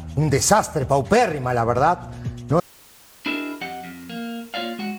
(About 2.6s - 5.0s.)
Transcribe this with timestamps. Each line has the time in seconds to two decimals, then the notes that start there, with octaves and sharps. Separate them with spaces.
3.26 D4 E4 F#4 G#4 A#4 D#5
3.61 F2 G4 D#5 F#5
3.84 F2
4.10 A#3
4.54 A#3 F4 C#5 D5 F5
4.79 G#3 F#4 F#5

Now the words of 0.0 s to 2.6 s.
un desastre, paupérrima, la verdad. ¿no?